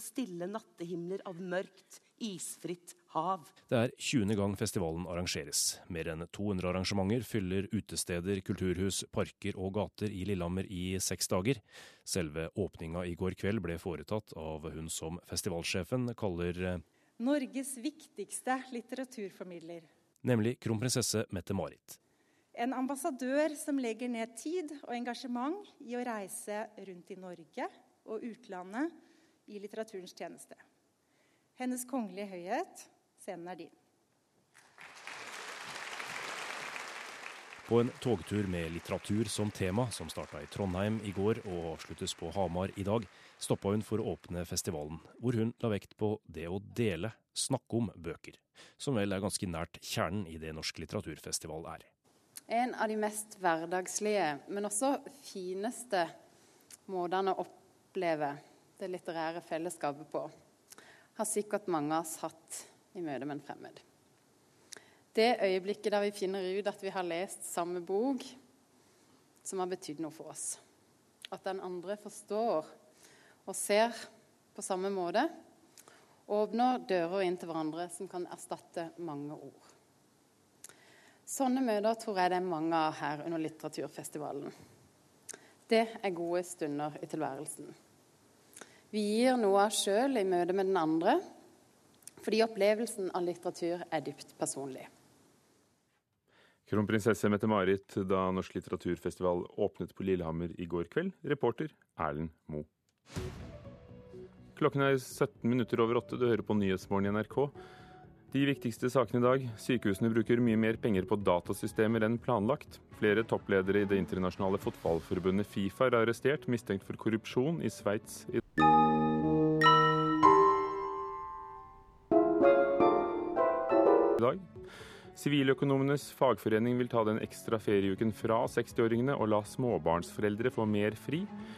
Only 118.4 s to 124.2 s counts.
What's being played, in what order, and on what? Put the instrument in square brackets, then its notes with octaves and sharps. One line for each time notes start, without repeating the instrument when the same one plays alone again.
[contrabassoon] D#2 [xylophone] G#5 D#6 A6
[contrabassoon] D#3
[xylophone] B5 E6 A#6
[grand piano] G4 A5 B5 C6
[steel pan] E4 F4 G#4 E5
C#4 F4 G#4 C#5 F5 D#6
D#4 F4 G4 A4 D6
B4 C5 E5 G5
E4 F4 G4 C#5 A5 E6
F4 G4 G#4 A#4 B4 D5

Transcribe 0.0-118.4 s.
stille nattehimler av mørkt, isfritt hav. Det er 20. gang festivalen arrangeres. Mer enn 200 arrangementer fyller utesteder, kulturhus, parker og gater i Lillehammer i seks dager. Selve åpninga i går kveld ble foretatt av hun som festivalsjefen kaller eh, Norges viktigste litteraturformidler. Nemlig kronprinsesse Mette-Marit. En ambassadør som legger ned tid og engasjement i å reise rundt i Norge og utlandet i litteraturens tjeneste. Hennes kongelige høyhet, scenen er din. På en togtur med litteratur som tema, som starta i Trondheim i går og avsluttes på Hamar i dag, stoppa hun for å åpne festivalen, hvor hun la vekt på det å dele, snakke om bøker, som vel er ganske nært kjernen i det Norsk litteraturfestival er. En av de mest hverdagslige, men også fineste måtene å oppleve det litterære fellesskapet på, har sikkert mange av oss hatt i møte med en fremmed. Det øyeblikket der vi finner ut at vi har lest samme bok som har betydd noe for oss. At den andre forstår og ser på samme måte, åpner dører inn til hverandre som kan erstatte mange ord. Sånne møter tror jeg det er mange av her under litteraturfestivalen. Det er gode stunder i tilværelsen. Vi gir noe av sjøl i møte med den andre, fordi opplevelsen av litteratur er dypt personlig. Kronprinsesse Mette-Marit da Norsk litteraturfestival åpnet på Lillehammer i går kveld. Reporter Erlend Moe. Klokken er 17 minutter over åtte. Du hører på Nyhetsmorgen i NRK. De viktigste sakene i dag. Sykehusene bruker mye mer penger på datasystemer enn planlagt. Flere toppledere i det internasjonale fotballforbundet Fifa er arrestert, mistenkt for korrupsjon i Sveits i